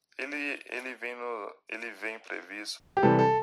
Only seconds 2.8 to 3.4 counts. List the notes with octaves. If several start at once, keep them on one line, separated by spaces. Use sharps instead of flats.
G4
C3 E3 G3 A4
A4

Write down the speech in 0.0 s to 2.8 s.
ele, ele, vem, no, ele vem previsto